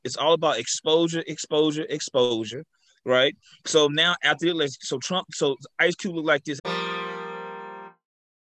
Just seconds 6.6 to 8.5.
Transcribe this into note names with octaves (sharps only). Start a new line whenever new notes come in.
F3 G3 A#3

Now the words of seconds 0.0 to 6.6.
It's all about exposure, exposure, exposure, right? So now after the election, so Trump, so Ice Cube looked like this.